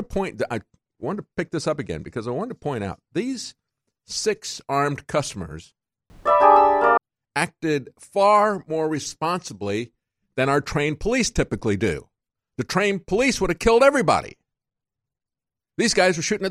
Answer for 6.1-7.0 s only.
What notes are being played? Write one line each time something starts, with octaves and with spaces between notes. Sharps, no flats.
D5 E5 B5
D4 G4 G#4
E6
A#3 D5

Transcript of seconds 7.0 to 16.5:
acted far more responsibly than our trained police typically do. The trained police would have killed everybody. These guys were shooting at